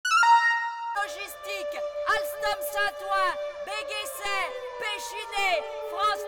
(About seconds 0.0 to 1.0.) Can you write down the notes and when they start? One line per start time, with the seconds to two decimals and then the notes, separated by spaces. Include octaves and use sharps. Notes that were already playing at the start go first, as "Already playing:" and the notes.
0.05 F#6
0.11 E6
0.17 F6
0.23 A#5